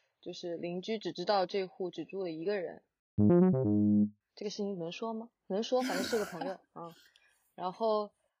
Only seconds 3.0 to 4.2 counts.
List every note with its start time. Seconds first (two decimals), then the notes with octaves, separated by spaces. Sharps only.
3.18 G#2
3.29 F3
3.41 F#3
3.53 C3
3.64 G#2